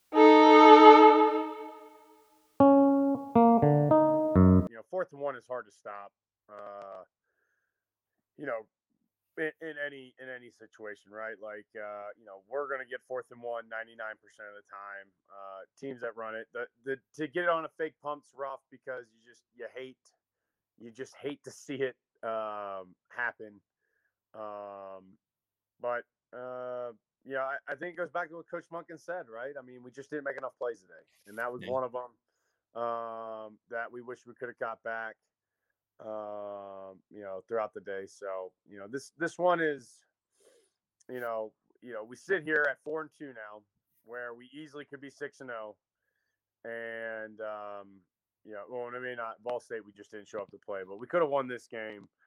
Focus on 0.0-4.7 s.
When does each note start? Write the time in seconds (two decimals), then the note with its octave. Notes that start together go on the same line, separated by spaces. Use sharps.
0.15 D#4 A4
2.60 C#4
3.35 A#3
3.62 D3
3.91 D#4
4.36 F#2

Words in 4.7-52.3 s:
You know, fourth and one is hard to stop. Uh, you know, in, in, any in any situation, right? Like uh, you know, we're gonna get fourth and one 99% of the time. Uh, teams that run it, the, the to get it on a fake pump's rough because you just you hate you just hate to see it um, happen. Um, but uh, yeah, I, I, think it goes back to what Coach Monken said, right? I mean, we just didn't make enough plays today, and that was yeah. one of them um, that we wish we could have got back um, you know, throughout the day. So, you know, this this one is, you know, you know, we sit here at four and two now, where we easily could be six and zero, oh. and um, you know, well, I mean, not Ball State, we just didn't show up to play, but we could have won this game.